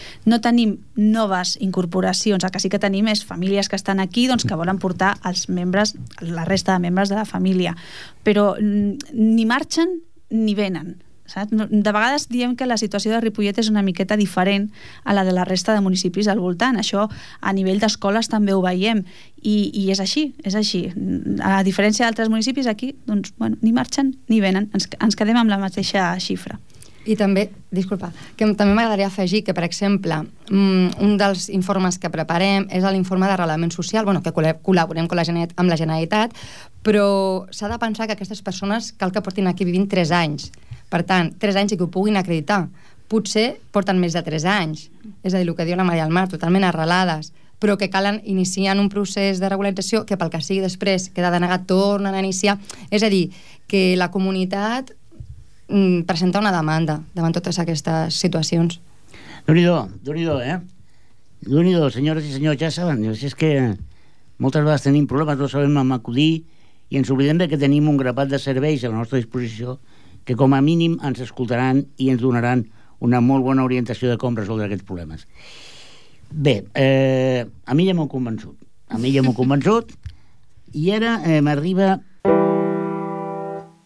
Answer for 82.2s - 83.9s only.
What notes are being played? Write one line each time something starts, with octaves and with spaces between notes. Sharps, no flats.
E3 G3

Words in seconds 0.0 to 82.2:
No tenim noves incorporacions, el que sí que tenim és famílies que estan aquí doncs, que volen portar els membres, la resta de membres de la família. Però mm, ni marxen ni venen Saps? De vegades diem que la situació de Ripollet és una miqueta diferent a la de la resta de municipis al voltant. Això a nivell d'escoles també ho veiem i, i és així, és així. A diferència d'altres municipis aquí, doncs, bueno, ni marxen ni venen, ens, ens quedem amb la mateixa xifra. I també, disculpa, que també m'agradaria afegir que, per exemple, mm, un dels informes que preparem és l'informe d'arrelament social, bueno, que col·laborem amb la, amb la Generalitat, però s'ha de pensar que aquestes persones cal que portin aquí vivint 3 anys per tant, 3 anys i que ho puguin acreditar. Potser porten més de 3 anys. És a dir, el que diu la Maria del Mar, totalment arrelades però que calen iniciar un procés de regularització que pel que sigui després queda denegat, tornen a iniciar. És a dir, que la comunitat mm, presenta una demanda davant totes aquestes situacions. Déu-n'hi-do, déu nhi eh? déu nhi senyores i senyors, ja saben, és que moltes vegades tenim problemes, no sabem amb acudir i ens oblidem de que tenim un grapat de serveis a la nostra disposició que com a mínim ens escoltaran i ens donaran una molt bona orientació de com resoldre aquests problemes. Bé, eh, a mi ja m'ho convençut. A mi ja m'ho convençut i ara eh, m'arriba